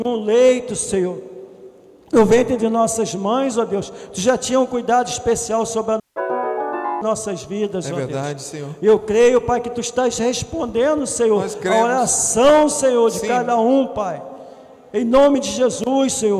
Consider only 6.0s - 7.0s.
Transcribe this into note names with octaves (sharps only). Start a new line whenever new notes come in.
F#4 B4 C#5 E5
B3 F#4 A#4
A4 D#5
D4 G#5
F4 A5
G#5 B5 C6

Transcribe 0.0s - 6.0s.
Num leito, Senhor. No ventre de nossas mães, ó Deus, Tu já tinha um cuidado especial sobre as